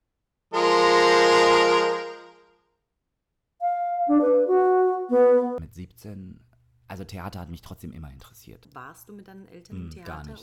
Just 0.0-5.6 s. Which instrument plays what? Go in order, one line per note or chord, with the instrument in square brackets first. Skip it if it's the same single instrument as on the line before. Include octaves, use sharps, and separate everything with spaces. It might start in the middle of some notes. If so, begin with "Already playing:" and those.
[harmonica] F3 G#3 A#4
[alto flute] F5
D4
B4
F#4
B3